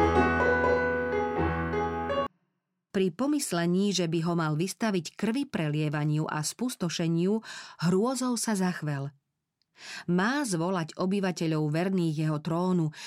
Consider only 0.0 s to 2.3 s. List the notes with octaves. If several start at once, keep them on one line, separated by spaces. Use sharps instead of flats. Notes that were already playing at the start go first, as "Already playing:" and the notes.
Already playing: E2 E3 G#4
F#4
B4
B4
G#4
E2 E3 F#4
G#4
C#5